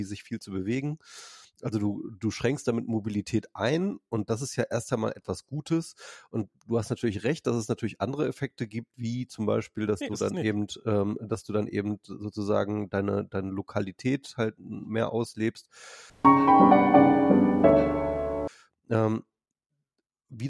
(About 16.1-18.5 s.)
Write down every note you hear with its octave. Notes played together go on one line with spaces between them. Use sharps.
C#3 A#5 C#6
G5 B5
G3 B3 D4
D5 F#5
C#3 D5 F#5
G3 B3 D4
D2 C#5 E5